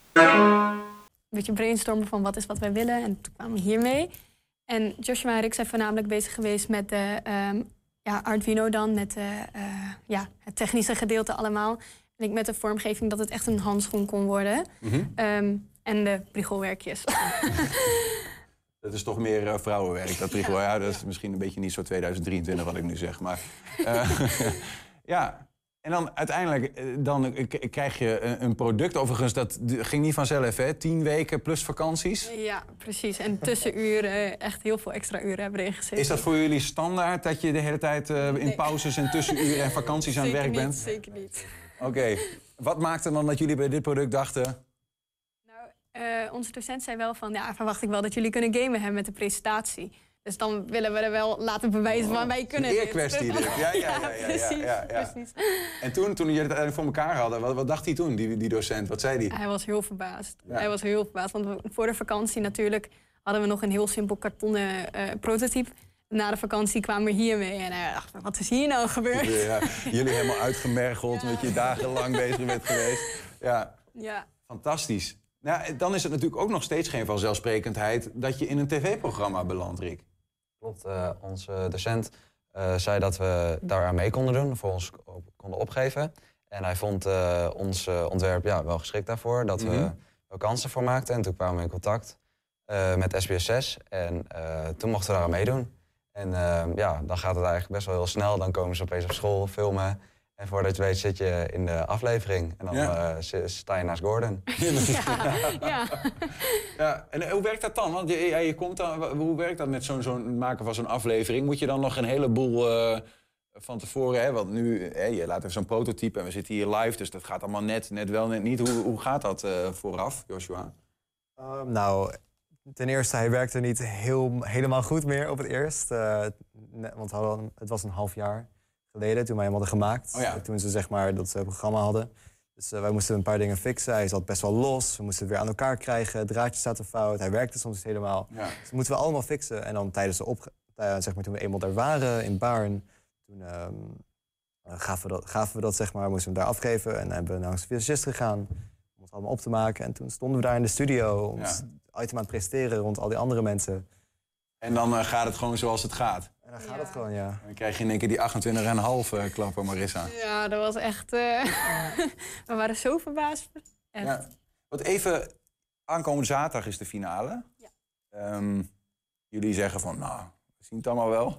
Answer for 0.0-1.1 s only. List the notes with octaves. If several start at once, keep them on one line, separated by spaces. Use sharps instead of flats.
E3
C#4
G#3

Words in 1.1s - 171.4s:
beetje brainstormen van wat is wat wij willen. En toen kwamen we hiermee. En Joshua en Rick zijn voornamelijk bezig geweest met de ehm, ja, Arduino dan, met de, ja, het technische gedeelte allemaal. En ik met de vormgeving dat het echt een handschoen kon worden. Ehm, en de priegelwerkjes. Dat is toch meer eh, vrouwenwerk, dat prikkel. Ja, dat is misschien een beetje niet zo 2023 wat ik nu zeg. Maar eh, ja, en dan uiteindelijk eh, dan krijg je een- product. Overigens, dat ging niet vanzelf, hè? Tien weken plus vakanties. ja, precies. En tussenuren, echt heel veel extra uren hebben erin gezeten. Is dat voor jullie standaard dat je de hele tijd in Nee. pauzes en tussenuren en vakanties aan het werk niet, bent? Zeker niet. Oké, wat maakte dan dat jullie bij dit product dachten... Eh, onze docent zei wel van, ja, verwacht ik wel dat jullie kunnen gamen hebben met de presentatie. Dus dan willen we er wel laten bewijzen van wij kunnen een dit. Ja, ja, ja, ja, ja, precies, ja, ja. precies. En toen, toen jullie het uiteindelijk voor elkaar hadden, wat, wat dacht hij toen, die, die docent? Wat zei hij? Hij was heel verbaasd. Ja. Hij was heel verbaasd, want voor de vakantie natuurlijk hadden we nog een heel simpel kartonnen eh, prototype. Na de vakantie kwamen we hiermee en hij dacht, wat is hier nou gebeurd? Ja, jullie helemaal uitgemergeld, met je dagenlang bezig bent geweest. Ja, Ja, fantastisch. Nou, dan is het natuurlijk ook nog steeds geen vanzelfsprekendheid dat je in een tv-programma belandt, Rick. Klopt, eh, onze docent eh, zei dat we daar aan mee konden doen, voor ons op- konden opgeven. En hij vond eh, ons ontwerp ja, wel geschikt daarvoor, dat we wel kansen voor maakten. En toen kwamen we in contact met SBS6 en toen mochten we daar aan meedoen. En ja, dan gaat het eigenlijk best wel heel snel. Dan komen ze opeens op school filmen. En voordat je weet zit je in de aflevering. En dan Ja. eh, sta je naast Gordon. ja, ja. Ja, en hoe werkt dat dan? Want je, ja, je komt dan, hoe werkt dat met zo'n zo'n maken van zo'n aflevering? Moet je dan nog een heleboel eh, van tevoren, hè? want nu, hè, je laat even zo'n prototype en we zitten hier live, dus dat gaat allemaal net, net wel, net niet. Hoe, hoe gaat dat eh, vooraf, Joshua? Ehm, nou, ten eerste, hij werkte niet heel, helemaal goed meer op het eerst. Eh, net- want het was een half jaar geleden toen wij hem hadden gemaakt. Oh ja. Toen ze zeg maar dat eh, programma hadden. Dus eh, wij moesten een paar dingen fixen. Hij zat best wel los. We moesten het weer aan elkaar krijgen. Draadjes zaten fout. Hij werkte soms niet helemaal. Ja. Dus dat moeten we allemaal fixen. En dan tijdens de opge... eh, zeg maar toen we eenmaal daar waren in Baarn... toen ehm, eh, gaven, we dat, gaven we dat, zeg maar, moesten we hem daar afgeven. En dan hebben we naar een visagist gegaan om het allemaal op te maken. En toen stonden we daar in de studio om Ja. het item aan het presteren rond al die andere mensen. En dan eh, gaat het gewoon zoals het gaat. En dan gaat Ja. het gewoon, ja. Dan krijg je in één keer die 28,5 eh klappen, Marissa. ja, dat was echt... eh, we waren zo verbaasd. Echt. Ja. Want even, aankomende zaterdag is de finale. Ja. Ehm, jullie zeggen van, nou, we zien het allemaal wel.